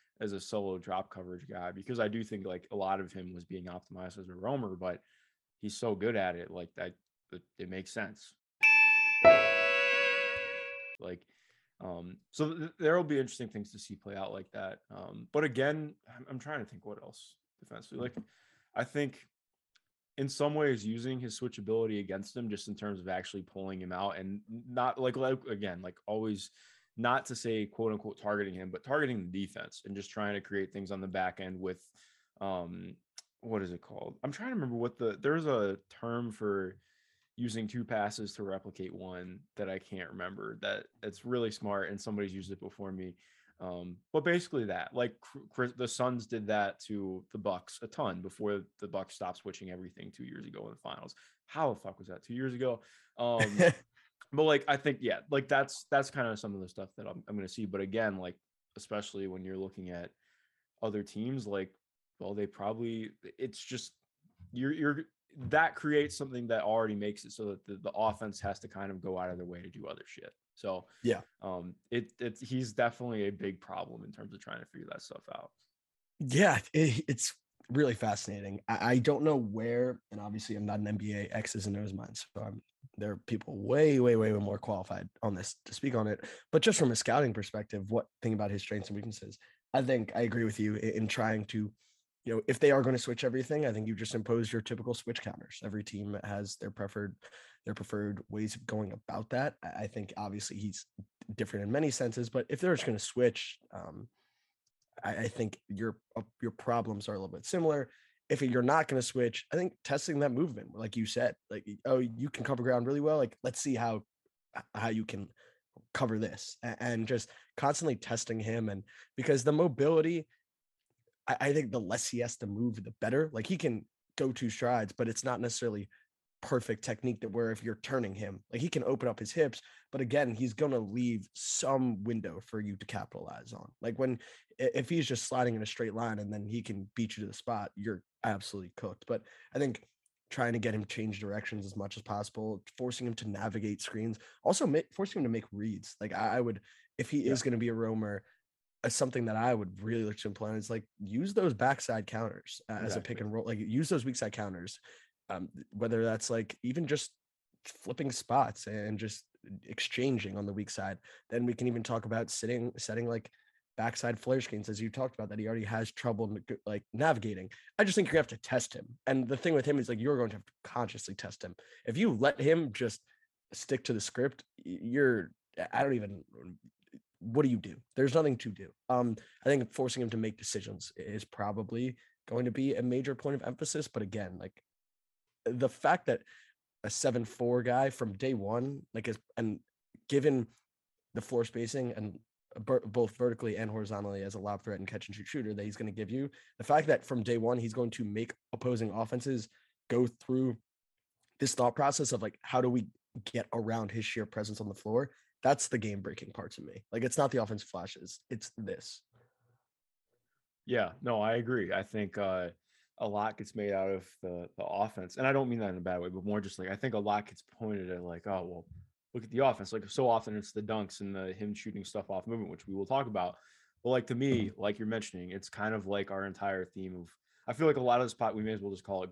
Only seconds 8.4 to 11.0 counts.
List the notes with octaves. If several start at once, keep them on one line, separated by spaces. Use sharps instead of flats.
A5 D7 E7
B4 C#5 E5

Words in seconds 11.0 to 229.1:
Like, um, so th- there will be interesting things to see play out like that. Um, but again, I'm, I'm trying to think what else defensively. Like, I think in some ways using his switchability against him, just in terms of actually pulling him out and not like, like again, like always not to say quote unquote targeting him, but targeting the defense and just trying to create things on the back end with um what is it called? I'm trying to remember what the there's a term for using two passes to replicate one that I can't remember that it's really smart and somebody's used it before me. Um, but basically that like Chris, the Suns did that to the Bucks a ton before the Bucks stopped switching everything two years ago in the finals. How the fuck was that two years ago? Um, but like I think yeah, like that's that's kind of some of the stuff that I'm, I'm going to see. But again, like especially when you're looking at other teams, like well, they probably it's just you're you're that creates something that already makes it so that the, the offense has to kind of go out of their way to do other shit. So Yeah. um, it it's he's definitely a big problem in terms of trying to figure that stuff out. Yeah, it, it's really fascinating. I, I don't know where, and obviously I'm not an NBA X's and O's mind, so I'm, there are people way, way, way more qualified on this to speak on it. But just from a scouting perspective, what thing about his strengths and weaknesses? I think I agree with you in, in trying to, you know, if they are going to switch everything, I think you just impose your typical switch counters. Every team has their preferred, their preferred ways of going about that. I, think obviously he's different in many senses, but if they're just going to switch, um, I, I think your uh, your problems are a little bit similar. If you're not going to switch, I think testing that movement, like you said, like oh, you can cover ground really well. Like let's see how how you can cover this, and just constantly testing him, and because the mobility, I, I think the less he has to move, the better. Like he can go two strides, but it's not necessarily perfect technique that where if you're turning him, like he can open up his hips, but again, he's going to leave some window for you to capitalize on. Like when if he's just sliding in a straight line and then he can beat you to the spot, you're absolutely cooked. But I think trying to get him change directions as much as possible, forcing him to navigate screens, also ma- forcing him to make reads. Like I, I would, if he is going to be a roamer, something that I would really look to implement is like use those backside counters uh, as a pick and roll. Like use those weak side counters, um, whether that's like even just flipping spots and just exchanging on the weak side. Then we can even talk about sitting, setting like backside flare screens, as you talked about, that he already has trouble like navigating. I just think you have to test him. And the thing with him is like you're going to have to consciously test him. If you let him just stick to the script, you're I don't even what do you do? There's nothing to do. Um, I think forcing him to make decisions is probably going to be a major point of emphasis. But again, like the fact that a seven four guy from day one, like is and given the floor spacing and both vertically and horizontally as a lob threat and catch and shoot shooter that he's going to give you, the fact that from day one he's going to make opposing offenses go through this thought process of like how do we get around his sheer presence on the floor that's the game breaking part to me like it's not the offensive flashes it's this Yeah, no, I agree. I think uh, a lot gets made out of the the offense, and I don't mean that in a bad way, but more just like I think a lot gets pointed at like, oh well, look at the offense. Like so often it's the dunks and the him shooting stuff off movement, which we will talk about. But like to me, like you're mentioning, it's kind of like our entire theme of. I feel like a lot of this pot we may as well just call it